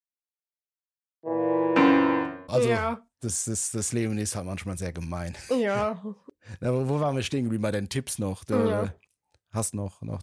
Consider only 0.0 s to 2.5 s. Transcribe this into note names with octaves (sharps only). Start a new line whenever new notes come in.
A#2 E3
F#2 C4